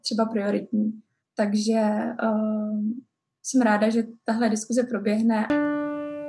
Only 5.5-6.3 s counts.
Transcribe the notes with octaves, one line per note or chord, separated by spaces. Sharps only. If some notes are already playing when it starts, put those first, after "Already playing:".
Already playing: D4